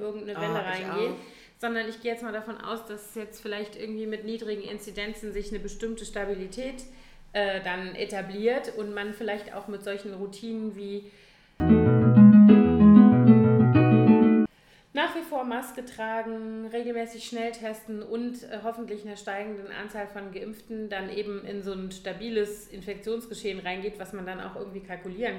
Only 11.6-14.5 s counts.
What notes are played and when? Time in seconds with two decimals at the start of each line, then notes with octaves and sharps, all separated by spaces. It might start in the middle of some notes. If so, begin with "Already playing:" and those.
Already playing: E2 D#4 F#4
11.69 A3
11.86 B2
12.01 B2
12.17 G#3
12.33 G#3
12.48 B3 E4 G#4
12.64 E2
12.80 G#3
12.96 B3
13.12 B2
13.27 A3
13.44 B2
13.60 B2
13.75 B2 D#4 F#4
13.91 A3
14.07 A3
14.23 A3